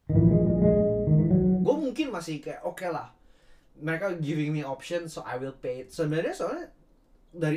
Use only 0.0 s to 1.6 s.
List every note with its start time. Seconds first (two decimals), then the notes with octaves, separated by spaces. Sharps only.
0.09 D#3
0.15 A#1 A#2 E3
0.31 G#3
0.46 G#3
0.62 G#3
1.07 D#3
1.19 E3
1.31 F#3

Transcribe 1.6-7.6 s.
gue mungkin masih kayak oke lah mereka giving me option so I will pay it sebenarnya soalnya dari